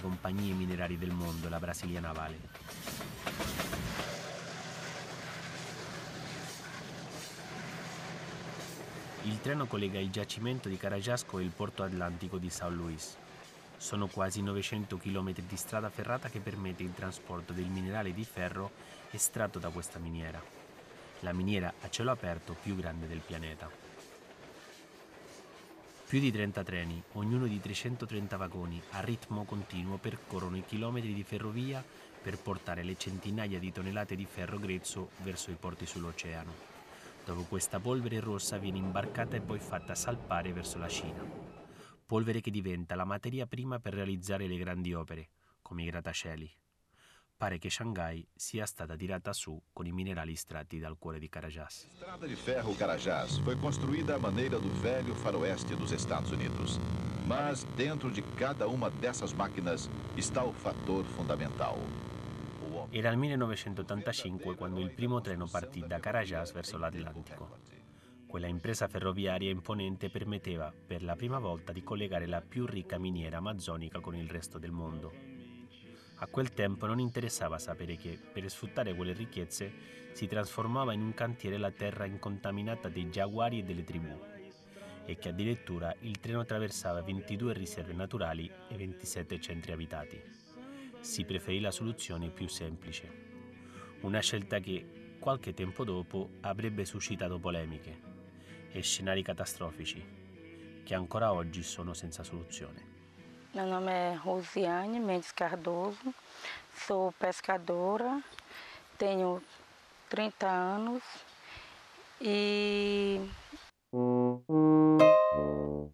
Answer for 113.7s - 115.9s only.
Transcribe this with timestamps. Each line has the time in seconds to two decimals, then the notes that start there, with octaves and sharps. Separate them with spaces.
113.94 B2
114.50 D#3
114.99 C5 D#5
115.35 D2